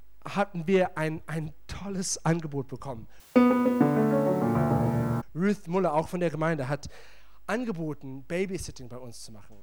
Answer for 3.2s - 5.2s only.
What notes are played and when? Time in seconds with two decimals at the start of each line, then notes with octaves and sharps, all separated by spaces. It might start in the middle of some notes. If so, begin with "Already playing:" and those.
3.36 B3
3.51 B3
3.66 B3
3.80 D3
3.96 A3
4.11 C#4
4.26 F#3
4.41 A#2
4.55 D2
4.71 E1
4.86 E1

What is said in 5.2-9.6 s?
Ruth Muller, auch von der Gemeinde, hat angeboten, Babysitting bei uns zu machen.